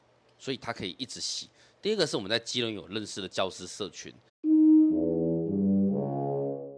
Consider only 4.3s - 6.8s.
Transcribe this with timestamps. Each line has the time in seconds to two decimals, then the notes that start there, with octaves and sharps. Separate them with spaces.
4.45 D#4
4.90 E2
5.47 G2
5.89 C#2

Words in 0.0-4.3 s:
所以它可以一直洗。第二个是我们在基隆有认识的教师社群，